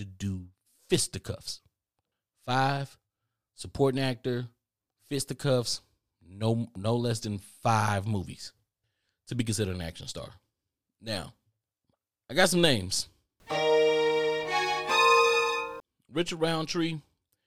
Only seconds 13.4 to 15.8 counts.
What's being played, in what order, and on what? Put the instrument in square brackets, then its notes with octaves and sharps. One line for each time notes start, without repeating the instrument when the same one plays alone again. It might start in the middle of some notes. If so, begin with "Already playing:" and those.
[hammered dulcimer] D#3 A#5 D6 [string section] A#4
[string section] F#4 G#5
[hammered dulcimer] A#4 C5 [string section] A5 D#6